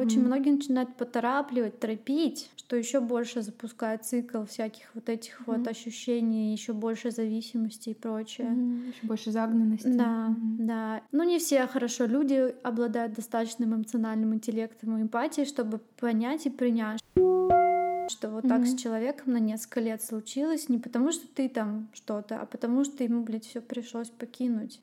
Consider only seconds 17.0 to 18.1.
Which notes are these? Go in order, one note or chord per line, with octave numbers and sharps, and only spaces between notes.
F#4
F5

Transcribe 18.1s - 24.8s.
что вот uh-huh. так с человеком на несколько лет случилось, не потому что ты там что-то, а потому что ему, блядь, все пришлось покинуть.